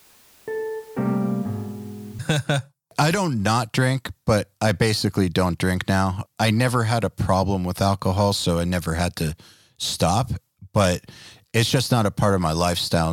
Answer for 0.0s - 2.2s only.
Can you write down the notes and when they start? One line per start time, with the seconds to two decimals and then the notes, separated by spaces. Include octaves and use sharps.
0.48 A4
0.96 C3 G3 A3 A#3 C4 A#4
1.45 G#2 B2